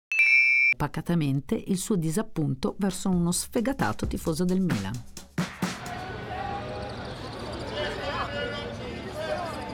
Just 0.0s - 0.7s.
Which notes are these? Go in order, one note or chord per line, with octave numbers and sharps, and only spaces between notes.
E7
D7
C#7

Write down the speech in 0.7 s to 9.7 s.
pacatamente il suo disappunto verso uno sfegatato tifoso del Milan.